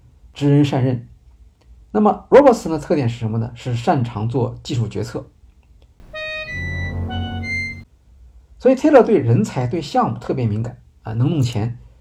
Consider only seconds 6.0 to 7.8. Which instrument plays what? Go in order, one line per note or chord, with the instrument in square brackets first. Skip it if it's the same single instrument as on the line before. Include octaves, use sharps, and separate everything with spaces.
[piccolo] D#5
[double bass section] F#1 F2 [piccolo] B6
[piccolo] F#5
C7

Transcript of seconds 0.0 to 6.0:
知人善任。那么，Roberts 呢，特点是什么呢？是擅长做技术决策。